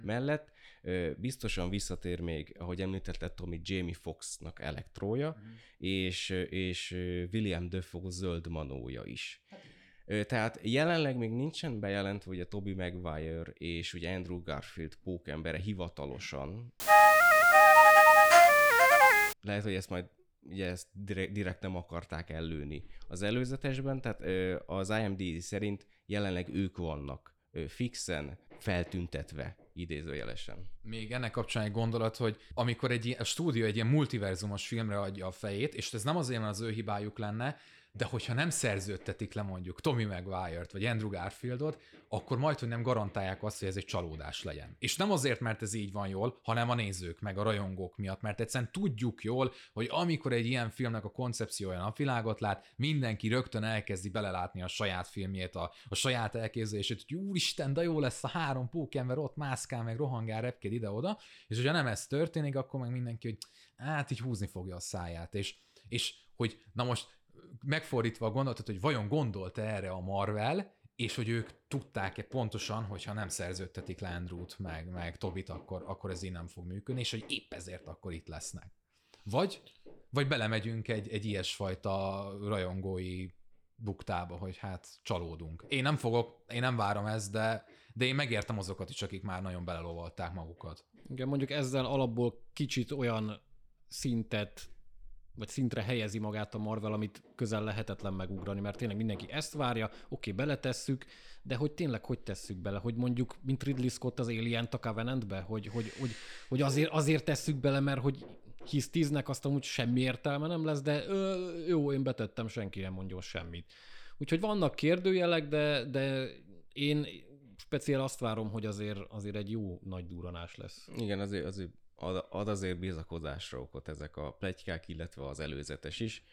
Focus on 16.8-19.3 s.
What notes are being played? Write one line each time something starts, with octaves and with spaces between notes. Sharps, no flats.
D#5 G#5
F5
D#5
F5
D#5 G5
G#5
G5
A#5
G#5
G#5
A#5
G#5
F5
D5
A#4
C5 F5
D5 F5
C5 G#5
G#4